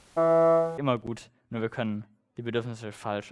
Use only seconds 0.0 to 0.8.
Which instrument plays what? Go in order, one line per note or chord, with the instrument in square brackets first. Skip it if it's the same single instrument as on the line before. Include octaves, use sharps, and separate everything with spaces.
[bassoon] E3